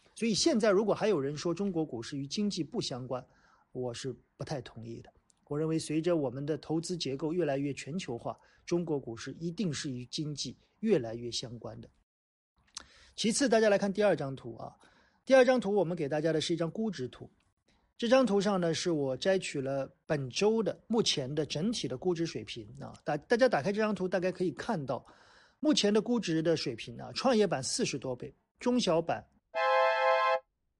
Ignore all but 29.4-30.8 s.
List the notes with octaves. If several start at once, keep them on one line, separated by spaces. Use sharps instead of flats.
C5 E5 G#5 A5 C6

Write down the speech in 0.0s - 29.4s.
所以现在如果还有人说中国股市与经济不相关，我是不太同意的。我认为，随着我们的投资结构越来越全球化，中国股市一定是与经济越来越相关的。其次，大家来看第二张图啊。第二张图，我们给大家的是一张估值图。这张图上呢，是我摘取了本周的目前的整体的估值水平啊。大大家打开这张图，大概可以看到目前的估值的水平啊。创业板四十多倍，中小板